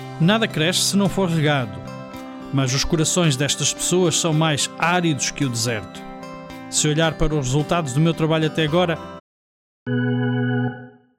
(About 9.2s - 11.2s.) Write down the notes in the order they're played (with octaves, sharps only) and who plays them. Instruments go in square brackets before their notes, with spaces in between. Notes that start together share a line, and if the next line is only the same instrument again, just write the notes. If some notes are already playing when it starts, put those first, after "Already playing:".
[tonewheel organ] B2 B3 G#4 F#5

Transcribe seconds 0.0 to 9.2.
nada cresce se não for regado, mas os corações destas pessoas são mais áridos que o deserto. Se olhar para os resultados do meu trabalho até agora,